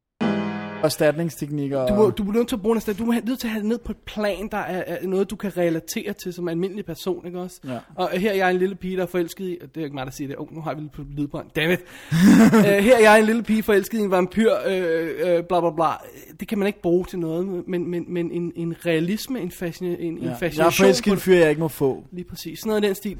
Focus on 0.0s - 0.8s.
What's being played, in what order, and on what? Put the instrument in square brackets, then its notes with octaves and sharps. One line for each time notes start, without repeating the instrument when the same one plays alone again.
[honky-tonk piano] G#2 E3 G3 G#3